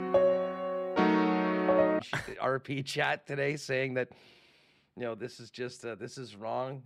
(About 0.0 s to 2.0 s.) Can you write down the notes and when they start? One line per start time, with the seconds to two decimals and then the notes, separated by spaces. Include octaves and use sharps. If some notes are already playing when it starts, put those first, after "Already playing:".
Already playing: F#3 C4 F#4
0.14 C#5
0.96 F#3 A3 D#4 F#4 A#4
1.68 C#5
1.78 D#5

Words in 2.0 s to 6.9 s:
RP, RP chat today saying that you know this is just uh, this is wrong.